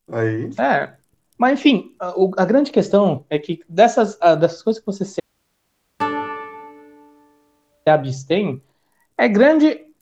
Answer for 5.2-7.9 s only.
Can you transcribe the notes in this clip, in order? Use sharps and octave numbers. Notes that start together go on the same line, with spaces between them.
D4 A4